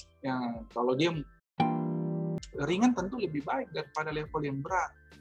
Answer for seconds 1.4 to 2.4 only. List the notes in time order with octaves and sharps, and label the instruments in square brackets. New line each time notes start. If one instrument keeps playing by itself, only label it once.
[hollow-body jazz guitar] E3 G3 A#3 D4 F4 G5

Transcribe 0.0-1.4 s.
Ya, kalau dia